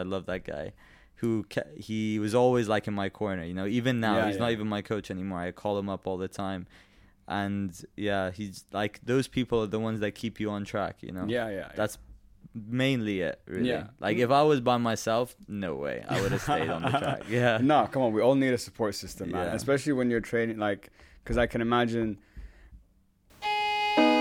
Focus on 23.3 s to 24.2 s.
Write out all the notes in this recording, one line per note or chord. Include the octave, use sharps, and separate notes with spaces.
G#4
B3 D#4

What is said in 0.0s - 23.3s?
I love that guy. Who ca- he was always like in my corner, you know. Even now, Yeah, he's not even my coach anymore. I call him up all the time, and yeah, he's like those people are the ones that keep you on track, you know Yeah, yeah. yeah. that's mainly it really Yeah. like if i was by myself no way i would have stayed on the track yeah no, come on. We all need a support system, man. Yeah. Especially when you're training, like, because I can imagine,